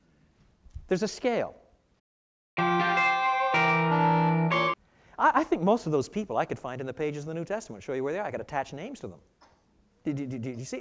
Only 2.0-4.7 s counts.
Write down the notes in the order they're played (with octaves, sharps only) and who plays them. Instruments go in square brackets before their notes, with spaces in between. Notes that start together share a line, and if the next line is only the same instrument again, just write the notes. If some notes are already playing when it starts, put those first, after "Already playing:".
[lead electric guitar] F3 [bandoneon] G5 D6
[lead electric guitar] F4 G4
C5
E3 A#4
[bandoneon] D4
[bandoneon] A#2 C6 D6 [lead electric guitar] C#5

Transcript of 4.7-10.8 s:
I, I, think most of those people I could find in the pages of the New Testament, show you where they are. I could attach names to them. Did, did, did you see?